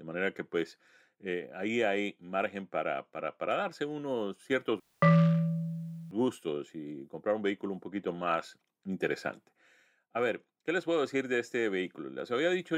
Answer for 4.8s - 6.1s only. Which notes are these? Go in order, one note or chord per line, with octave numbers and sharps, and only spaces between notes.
E3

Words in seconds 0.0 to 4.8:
manera que pues eh, ahí hay margen para, para, darse unos ciertos